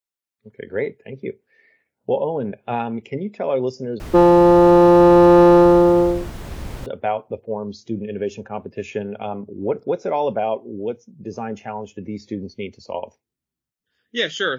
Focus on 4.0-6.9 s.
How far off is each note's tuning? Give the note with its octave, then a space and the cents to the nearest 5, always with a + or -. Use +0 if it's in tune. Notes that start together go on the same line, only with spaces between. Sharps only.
F3 -5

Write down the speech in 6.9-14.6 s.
about the Form Student Innovation Competition? Um, what, what's it all about? What design challenge do these students need to solve? Yeah, sure.